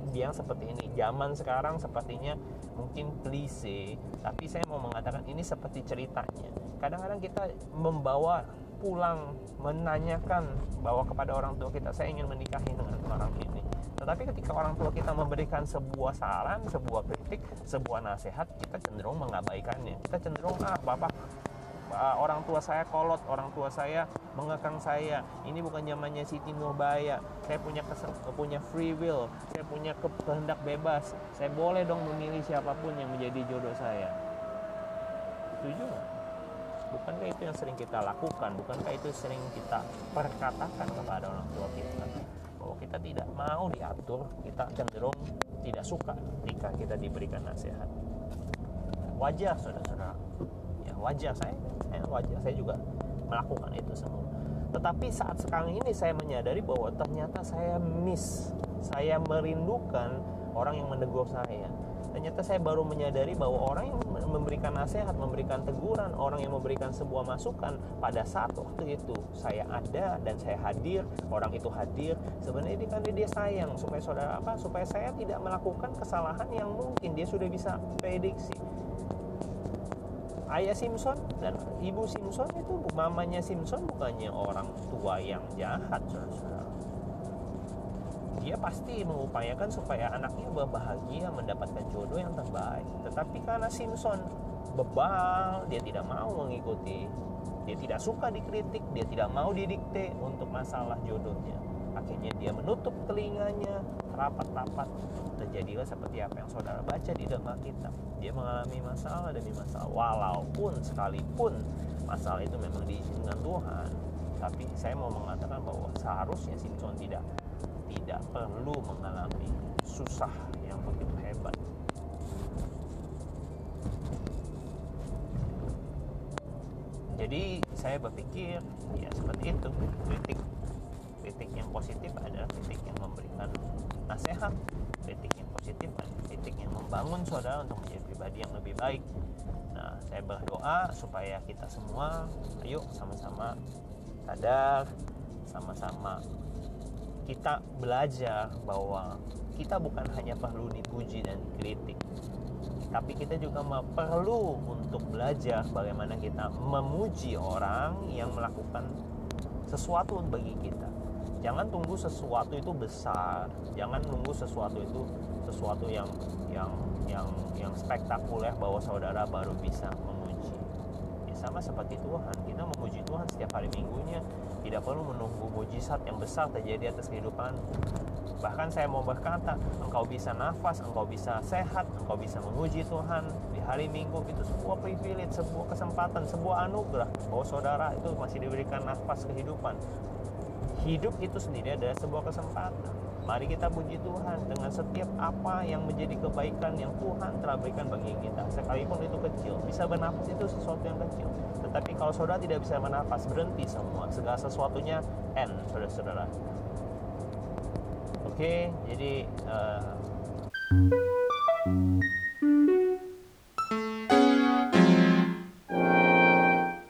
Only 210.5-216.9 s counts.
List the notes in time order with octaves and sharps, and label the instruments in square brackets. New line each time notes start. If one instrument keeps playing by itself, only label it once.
[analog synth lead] G6
F#2
B4
D6
E5
F#2
A#6
D4
F#4
[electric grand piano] E6
A3
B3 C#4 G#4 F#5
F3 F#3 G#3 C4 F4
[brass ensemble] A#1 F2 D#3 A#3 C#4 G5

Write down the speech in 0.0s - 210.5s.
dia seperti ini, zaman sekarang sepertinya mungkin klise, tapi saya mau mengatakan ini seperti ceritanya. Kadang-kadang kita membawa pulang menanyakan bahwa kepada orang tua kita saya ingin menikahi dengan orang ini tetapi ketika orang tua kita memberikan sebuah saran, sebuah kritik, sebuah nasihat, kita cenderung mengabaikannya. Kita cenderung ah bapak uh, orang tua saya kolot, orang tua saya mengekang saya. Ini bukan zamannya Siti Nurbaya. Saya punya punya free will, saya punya kehendak bebas. Saya boleh dong memilih siapa pun yang menjadi jodoh saya. Setuju nggak? Bukankah itu yang sering kita lakukan? Bukankah itu sering kita perkatakan kepada orang tua kita? bahwa kita tidak mau diatur kita cenderung tidak suka ketika kita diberikan nasihat wajar saudara-saudara ya saya saya wajar saya juga melakukan itu semua tetapi saat sekarang ini saya menyadari bahwa ternyata saya miss saya merindukan orang yang menegur saya ternyata saya baru menyadari bahwa orang yang memberikan nasihat, memberikan teguran, orang yang memberikan sebuah masukan pada saat waktu itu saya ada dan saya hadir, orang itu hadir, sebenarnya ini karena dia sayang supaya saudara apa? Supaya saya tidak melakukan kesalahan yang mungkin dia sudah bisa prediksi. Ayah Simpson dan ibu Simpson itu mamanya Simpson bukannya orang tua yang jahat, saudara dia pasti mengupayakan supaya anaknya berbahagia mendapatkan jodoh yang terbaik. Tetapi karena Simpson bebal dia tidak mau mengikuti. Dia tidak suka dikritik dia tidak mau didikte untuk masalah jodohnya. Akhirnya dia menutup telinganya rapat-rapat terjadilah seperti apa yang saudara baca di dalam Alkitab. Dia mengalami masalah demi masalah. Walaupun sekalipun masalah itu memang diizinkan Tuhan tapi saya mau mengatakan bahwa seharusnya Simpson tidak tidak perlu mengalami susah yang begitu hebat. Jadi saya berpikir ya seperti itu. Kritik kritik yang positif adalah kritik yang memberikan nasihat kritik yang positif adalah kritik yang membangun saudara untuk menjadi pribadi yang lebih baik nah saya berdoa supaya kita semua ayo sama-sama sadar sama-sama kita belajar bahwa kita bukan hanya perlu dipuji dan kritik tapi kita juga perlu untuk belajar bagaimana kita memuji orang yang melakukan sesuatu bagi kita. Jangan tunggu sesuatu itu besar, jangan tunggu sesuatu itu sesuatu yang yang yang yang spektakuler bahwa saudara baru bisa memuji. Ya, sama seperti Tuhan, kita memuji Tuhan setiap hari minggunya, tidak perlu menunggu mujizat yang besar terjadi atas kehidupan. Bahkan saya mau berkata, engkau bisa nafas, engkau bisa sehat, engkau bisa memuji Tuhan di hari Minggu. Itu sebuah privilege, sebuah kesempatan, sebuah anugerah bahwa saudara itu masih diberikan nafas kehidupan. Hidup itu sendiri adalah sebuah kesempatan. Mari kita puji Tuhan dengan setiap apa yang menjadi kebaikan yang Tuhan telah berikan bagi kita. Sekalipun itu kecil, bisa bernafas itu sesuatu yang kecil. Tetapi kalau saudara tidak bisa bernafas, berhenti semua. Segala sesuatunya end, saudara-saudara. Oke, jadi uh,